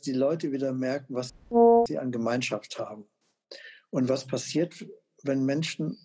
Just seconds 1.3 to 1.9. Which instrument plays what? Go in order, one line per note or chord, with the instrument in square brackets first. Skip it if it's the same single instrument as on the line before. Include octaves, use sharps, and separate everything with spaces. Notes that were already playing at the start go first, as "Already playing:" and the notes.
[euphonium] A#3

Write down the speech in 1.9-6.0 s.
sie an Gemeinschaft haben. Und was passiert, wenn Menschen